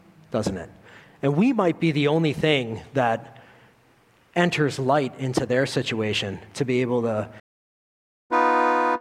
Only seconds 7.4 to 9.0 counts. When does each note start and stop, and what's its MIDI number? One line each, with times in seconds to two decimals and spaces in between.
8.31 8.95 59
8.31 8.95 63
8.31 8.95 65
8.31 8.95 71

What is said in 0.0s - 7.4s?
doesn't it? And we might be the only thing that enters light into their situation to be able to